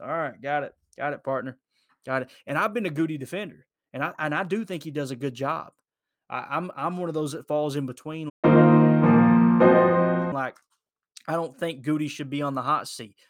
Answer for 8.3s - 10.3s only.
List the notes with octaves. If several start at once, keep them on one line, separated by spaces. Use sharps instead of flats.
D#3 A#3 F4 C5 D#5
A#2 F3 A#3
F3 C4 F#4 C5 D#5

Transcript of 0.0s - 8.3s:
All right, got it. Got it, partner. Got it. And I've been a Goody defender, and I and I do think he does a good job. I, I'm I'm one of those that falls in between.